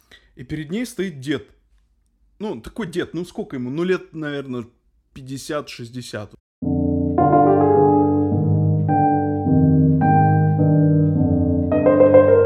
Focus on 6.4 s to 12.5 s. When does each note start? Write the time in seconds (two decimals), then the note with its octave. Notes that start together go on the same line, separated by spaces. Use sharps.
6.62 F2 D3
7.18 G2 F4
7.20 D3
7.32 F4
7.47 G4
7.61 G#4
7.75 G2 D3
8.32 G#2 D#3
8.88 G2 D3 G5
9.45 F2 C3 D#3
10.01 G#2 D#3 G5
10.58 G2 D#3
11.15 F2 D3
11.72 G2 D3 D#5
11.86 C5
12.00 C5
12.14 C5
12.28 A#4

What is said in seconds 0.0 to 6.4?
И перед ней стоит дед. Ну, такой дед, ну сколько ему? Ну, лет, наверное, 50-60.